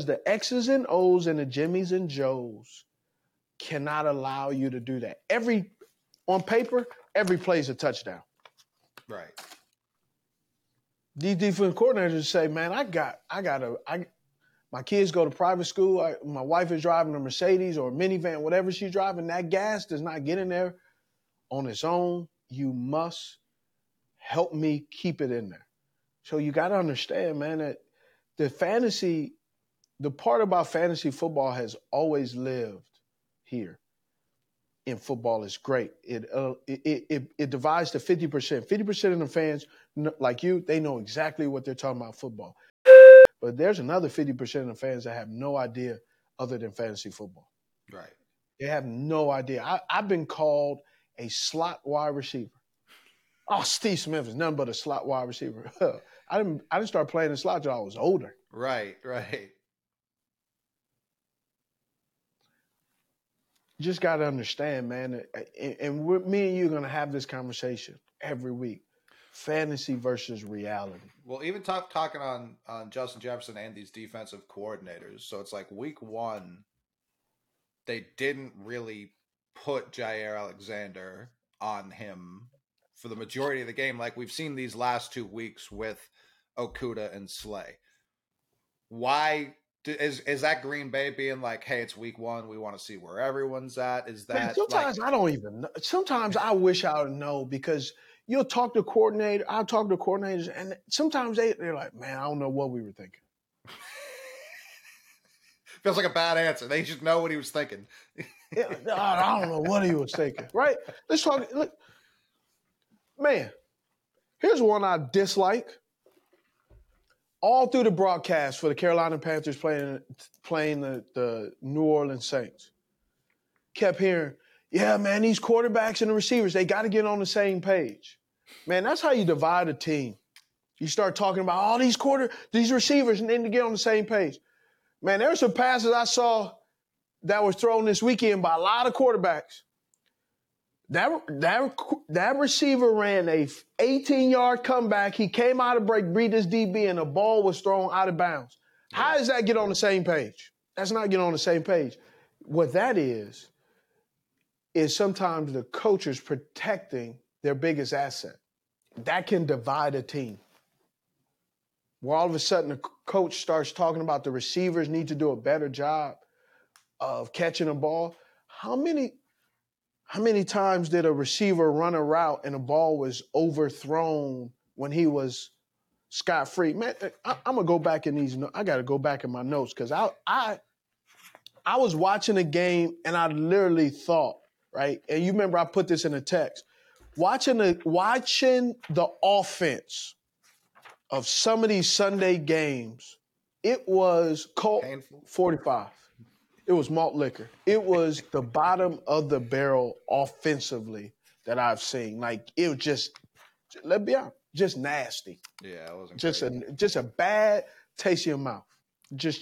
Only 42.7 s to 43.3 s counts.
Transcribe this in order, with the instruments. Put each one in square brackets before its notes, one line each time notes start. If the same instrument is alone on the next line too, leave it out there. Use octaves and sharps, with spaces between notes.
[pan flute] C5